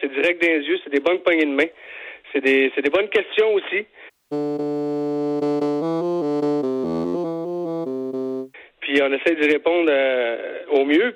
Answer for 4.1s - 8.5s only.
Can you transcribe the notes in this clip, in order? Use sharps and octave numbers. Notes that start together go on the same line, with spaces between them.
D3
D3
D3
D3
E3
F3
D3
D3
C3
E2
F2
F3
E3
F3
E3
C3
C3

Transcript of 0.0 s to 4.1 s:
C'est direct dans les yeux. C'est des bonnes poignées de main. C'est des, c'est des bonnes questions aussi.